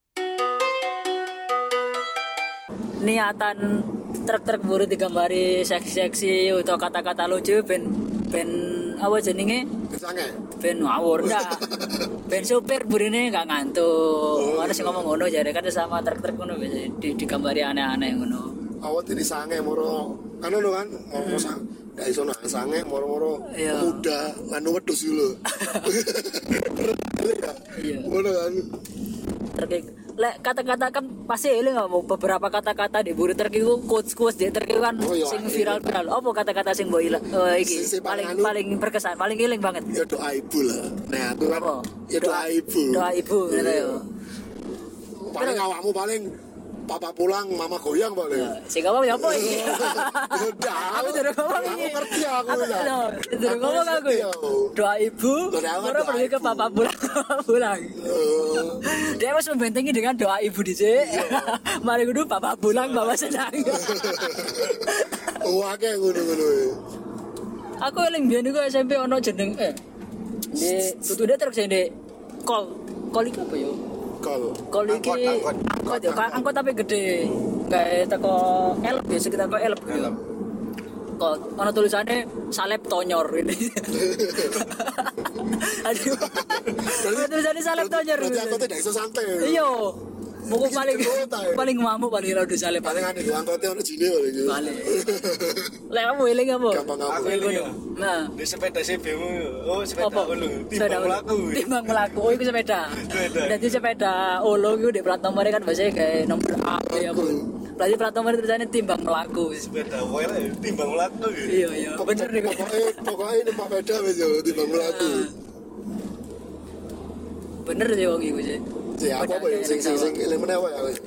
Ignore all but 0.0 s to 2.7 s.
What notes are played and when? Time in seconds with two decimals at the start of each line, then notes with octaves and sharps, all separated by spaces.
0.17 F#4
0.38 B3
0.60 C5
0.82 F#4
1.05 F#4
1.27 F#4
1.49 B3
1.71 B3
1.94 E5
2.16 G5
2.37 G5